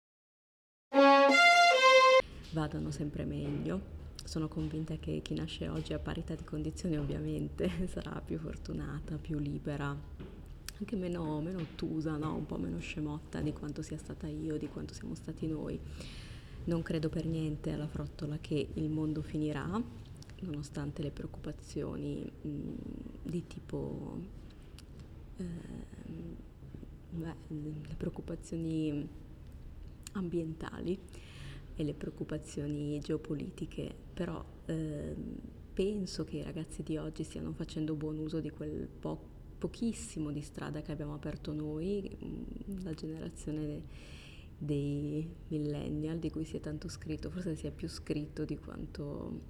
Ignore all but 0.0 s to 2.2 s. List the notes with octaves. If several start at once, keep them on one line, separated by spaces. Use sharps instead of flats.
C#4
F5
C5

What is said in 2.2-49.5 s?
vadano sempre meglio. Sono convinta che chi nasce oggi a parità di condizioni ovviamente sarà più fortunata, più libera, anche meno, meno ottusa, no? un po' meno scemotta di quanto sia stata io, di quanto siamo stati noi. Non credo per niente alla frottola che il mondo finirà, nonostante le preoccupazioni mh, di tipo... Eh, beh, le preoccupazioni ambientali e le preoccupazioni geopolitiche, però eh, penso che i ragazzi di oggi stiano facendo buon uso di quel po' pochissimo di strada che abbiamo aperto noi, mm, la generazione dei millennial di cui si è tanto scritto, forse si è più scritto di quanto